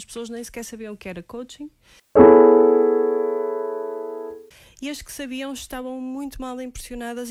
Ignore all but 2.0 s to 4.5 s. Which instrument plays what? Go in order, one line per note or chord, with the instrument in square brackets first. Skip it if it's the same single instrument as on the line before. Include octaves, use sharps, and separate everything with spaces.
[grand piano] B3 E4 G#4 A4 C#5